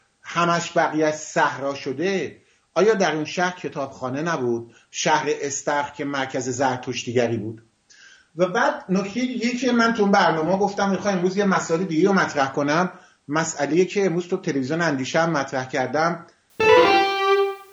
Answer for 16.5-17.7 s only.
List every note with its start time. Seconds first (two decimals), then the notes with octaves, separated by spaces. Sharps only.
16.60 A4
16.69 B4
16.77 F4
16.85 G4